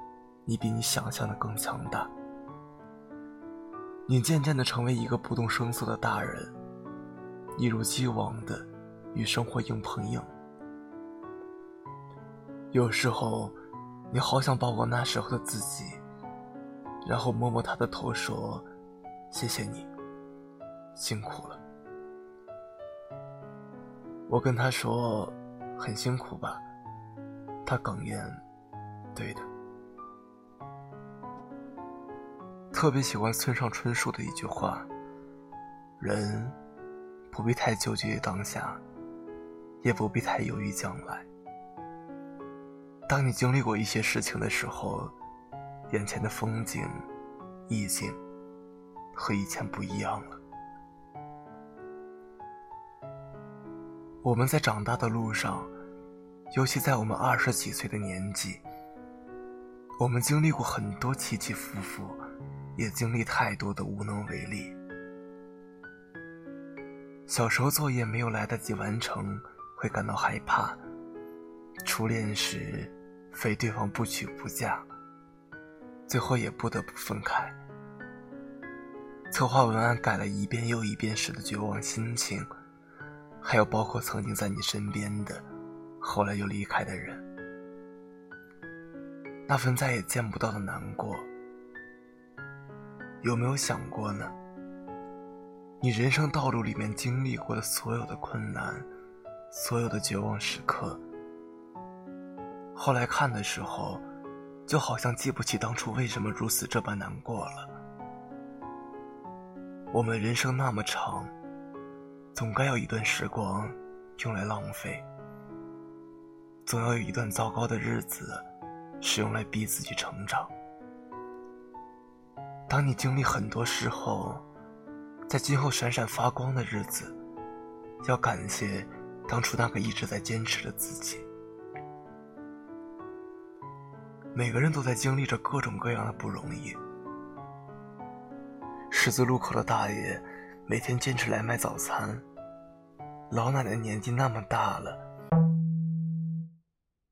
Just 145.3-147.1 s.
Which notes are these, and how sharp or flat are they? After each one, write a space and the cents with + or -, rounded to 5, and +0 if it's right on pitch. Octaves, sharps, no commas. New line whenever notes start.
E3 -20